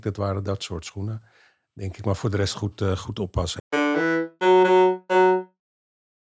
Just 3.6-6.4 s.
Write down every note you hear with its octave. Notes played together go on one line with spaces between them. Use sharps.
D3
E3
F#3
F#3
F#3